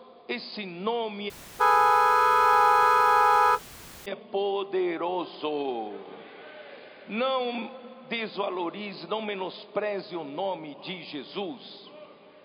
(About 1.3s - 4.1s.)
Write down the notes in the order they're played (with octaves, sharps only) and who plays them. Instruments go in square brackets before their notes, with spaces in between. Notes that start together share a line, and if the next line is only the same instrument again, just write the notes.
[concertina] G#4 A4 B4 G#5